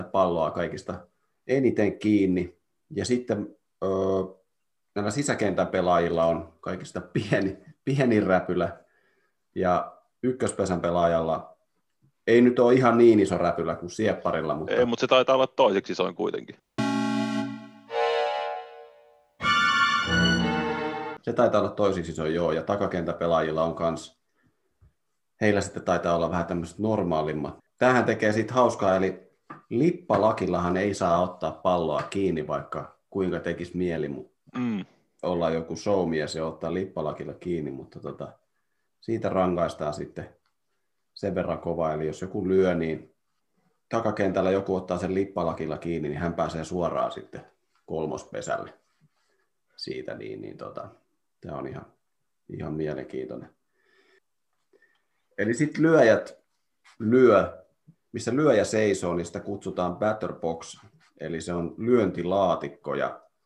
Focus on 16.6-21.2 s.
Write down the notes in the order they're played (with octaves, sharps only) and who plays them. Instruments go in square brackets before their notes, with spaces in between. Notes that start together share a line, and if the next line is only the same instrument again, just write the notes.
[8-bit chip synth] B2 A3 C#4
[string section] A#4 C5 D5 E5 F#5 G#5
C#6 D6 F6 F#6 A6
A#1 E2 E3 F#6
D#3 A4